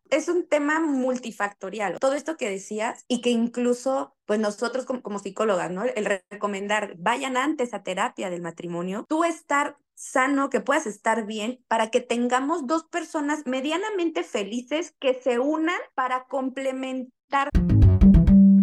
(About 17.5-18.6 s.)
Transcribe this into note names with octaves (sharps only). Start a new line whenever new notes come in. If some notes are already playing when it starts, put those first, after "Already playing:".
F3
G#1
F#2
G3
E3
G3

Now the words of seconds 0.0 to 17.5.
Es un tema multifactorial. Todo esto que decías y que incluso, pues nosotros como, psicólogas, ¿no? El recomendar, vayan antes a terapia del matrimonio, tú estar sano, que puedas estar bien, para que tengamos dos personas medianamente felices que se unan para complementar